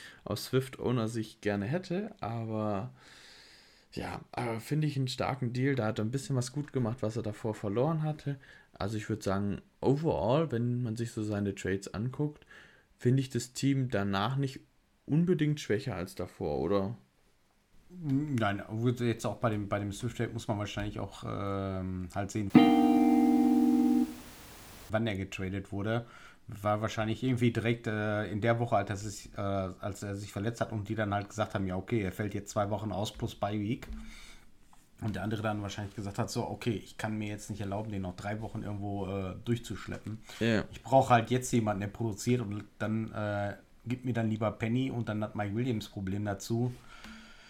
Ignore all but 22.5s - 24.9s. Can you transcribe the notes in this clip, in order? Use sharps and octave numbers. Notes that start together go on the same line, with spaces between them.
B3 D4 D#4 A#4 F5 G5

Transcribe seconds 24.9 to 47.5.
wann er getradet wurde. War wahrscheinlich irgendwie direkt äh, in der Woche, als er, sich, äh, als er sich verletzt hat und die dann halt gesagt haben, ja okay, er fällt jetzt zwei Wochen aus plus Bye Week. Und der andere dann wahrscheinlich gesagt hat, so, okay, ich kann mir jetzt nicht erlauben, den noch drei Wochen irgendwo äh, durchzuschleppen. Yeah. Ich brauche halt jetzt jemanden, der produziert und dann äh, gibt mir dann lieber Penny und dann hat Mike Williams Problem dazu.